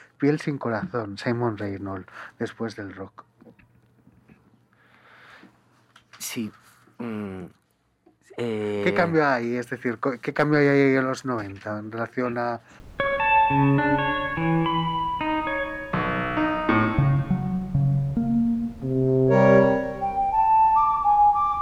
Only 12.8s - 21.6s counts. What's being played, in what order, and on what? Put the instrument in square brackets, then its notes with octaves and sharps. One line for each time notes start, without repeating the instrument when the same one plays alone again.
[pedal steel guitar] C#5
A5
C#3
D4
C#5
E3
B5
D#4
C#5
[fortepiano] B1
D#4
A2
[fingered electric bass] C#3
F#3
C#3
A#3
[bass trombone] C3
[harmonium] G3 A#4 C#5
[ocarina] G5
A5
D6
G#5
D6